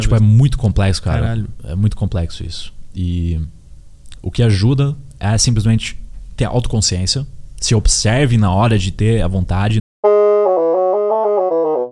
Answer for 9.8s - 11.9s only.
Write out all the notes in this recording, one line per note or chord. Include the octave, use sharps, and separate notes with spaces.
G#3
F#3
E3
F#3
G#3
A3
G#3
F#3
E3
D#3
B2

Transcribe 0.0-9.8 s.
tipo, é muito complexo, cara. Caralho. É muito complexo isso. E o que ajuda é simplesmente ter autoconsciência. Se observe na hora de ter a vontade